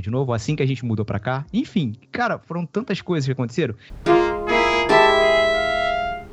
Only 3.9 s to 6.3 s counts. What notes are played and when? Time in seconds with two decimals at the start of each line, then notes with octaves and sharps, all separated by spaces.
4.06 G#3 A#3 F4
4.48 A#3 E4 G#4
4.89 G#3 E4 G4 E5 A5
5.19 G#4
5.54 F5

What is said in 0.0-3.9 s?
de novo, assim que a gente mudou para cá. Enfim, cara, foram tantas coisas que aconteceram.